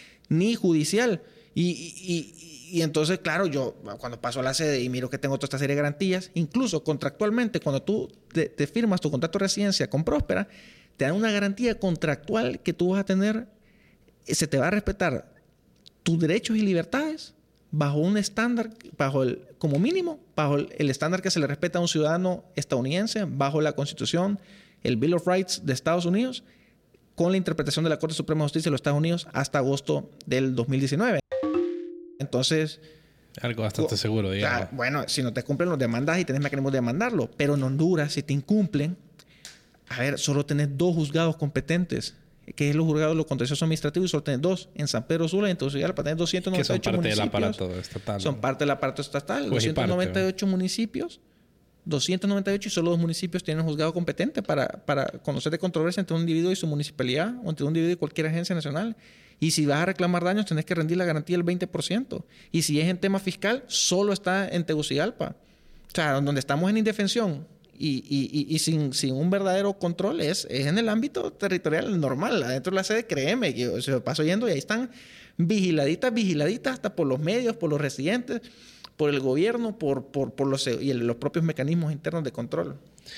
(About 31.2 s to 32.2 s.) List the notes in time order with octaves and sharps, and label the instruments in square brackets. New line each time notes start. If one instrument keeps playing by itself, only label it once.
[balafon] C5
D#4
F4